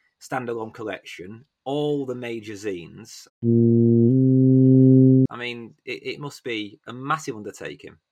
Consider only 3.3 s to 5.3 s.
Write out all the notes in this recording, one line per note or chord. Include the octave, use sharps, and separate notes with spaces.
A#2
C3